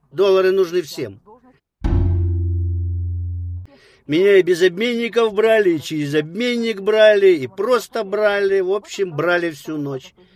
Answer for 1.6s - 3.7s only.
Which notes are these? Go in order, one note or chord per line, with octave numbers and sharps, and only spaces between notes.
F2 E4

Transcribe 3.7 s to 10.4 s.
Меня и без обменников брали, и через обменник брали, и просто брали. В общем, брали всю ночь.